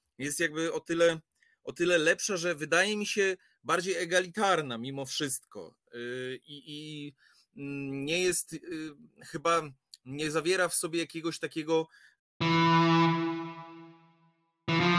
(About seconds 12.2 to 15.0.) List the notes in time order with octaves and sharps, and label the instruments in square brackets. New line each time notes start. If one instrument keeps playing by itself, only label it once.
[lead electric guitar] E3
E3
F3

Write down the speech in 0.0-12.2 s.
jest jakby o tyle, o tyle lepsza, że wydaje mi się bardziej egalitarna mimo wszystko. Y, I, i mm, nie jest y, chyba, nie zawiera w sobie jakiegoś takiego